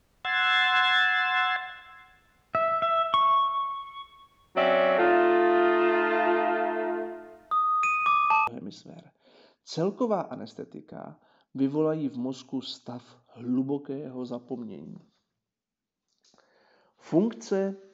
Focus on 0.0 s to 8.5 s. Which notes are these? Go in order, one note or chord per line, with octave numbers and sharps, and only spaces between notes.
F#5 C6 E6 G#6 A6
E5
E5
C#6
F#3 C4 C#4 D5 E5
A3 D#4 F4
D#6
D#7
D6
A5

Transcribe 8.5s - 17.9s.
hemisfér. Celková anestetika vyvolají v mozku stav hlubokého zapomnění. Funkce